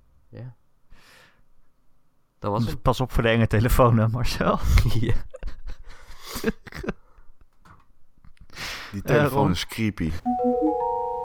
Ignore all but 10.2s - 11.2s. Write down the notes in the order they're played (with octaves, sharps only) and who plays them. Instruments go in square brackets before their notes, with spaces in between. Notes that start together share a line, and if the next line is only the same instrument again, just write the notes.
[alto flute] B3 [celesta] F#5
[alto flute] B3 [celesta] B4
[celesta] A#4
[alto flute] D#4
[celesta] G#5
A#5